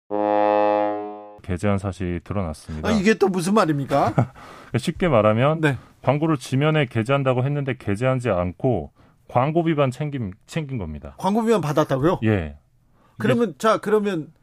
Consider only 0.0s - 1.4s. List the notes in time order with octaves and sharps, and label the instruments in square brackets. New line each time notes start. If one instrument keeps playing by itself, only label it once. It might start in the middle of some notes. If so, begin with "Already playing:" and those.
[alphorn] G#2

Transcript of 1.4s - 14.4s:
게재한 사실이 드러났습니다. 아, 이게 또 무슨 말입니까? 쉽게 말하면 네. 광고를 지면에 게재한다고 했는데 게재하지 않고 광고 비반 챙긴 챙긴 겁니다. 광고 비반 받았다고요? 예. 그러면 자 그러면